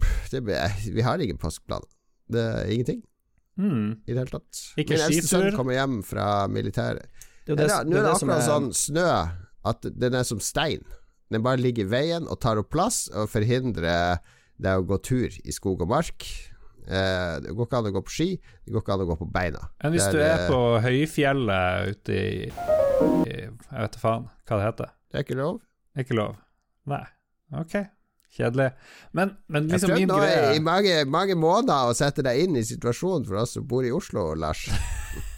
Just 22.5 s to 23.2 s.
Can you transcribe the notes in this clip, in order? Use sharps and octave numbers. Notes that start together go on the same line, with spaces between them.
F5
D#5
C#5
C5
F3 C4 D#4 A#4